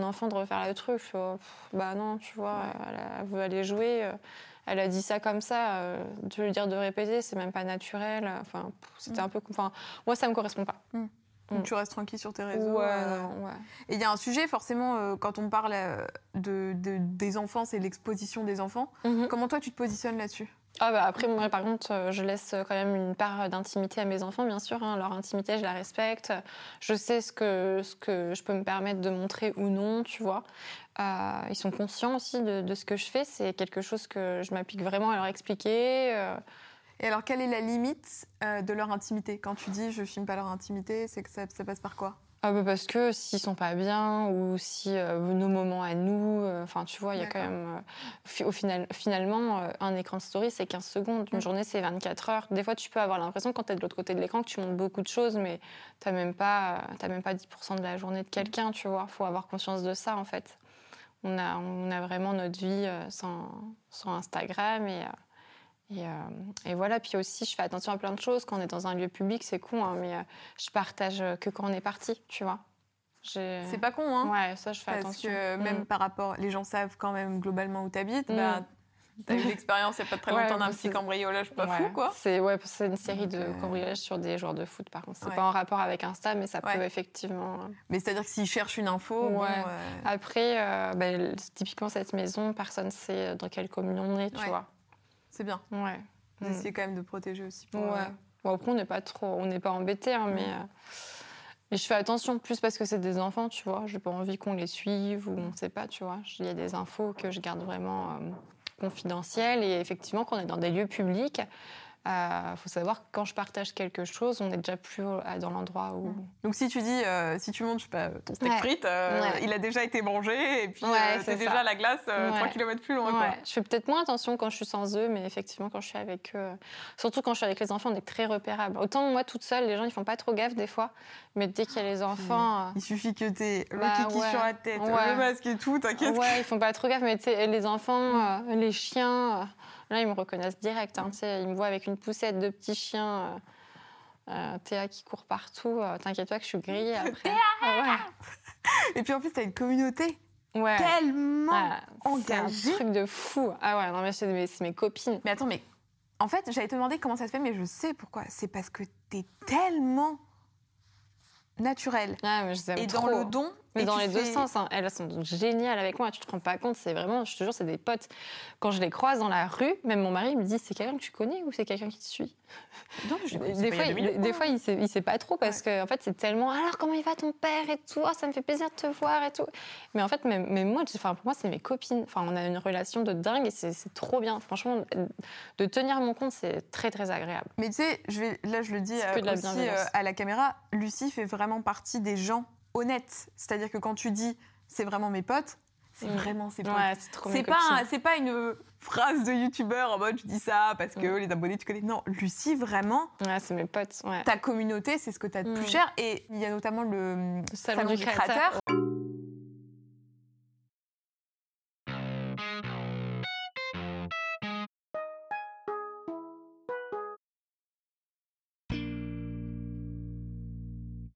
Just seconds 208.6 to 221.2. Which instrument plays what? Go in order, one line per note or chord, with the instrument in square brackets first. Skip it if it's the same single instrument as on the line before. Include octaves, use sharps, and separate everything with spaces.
[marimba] B2 G#3 D4 F#4 G4
[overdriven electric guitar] C2
G#3
B1
F#5
C5
F2
E5
G#3
[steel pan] D#5
G#5
G#4
E4
B4
G#4
[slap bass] A#1 A#3 D4